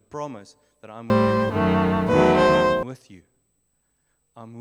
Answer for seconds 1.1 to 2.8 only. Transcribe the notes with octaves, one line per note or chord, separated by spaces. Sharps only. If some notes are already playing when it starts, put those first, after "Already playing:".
Already playing: A2 G3 C5
F#2 D#3 A3
E2 D#3 F#3 A3 B4
C5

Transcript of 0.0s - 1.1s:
promise that I'm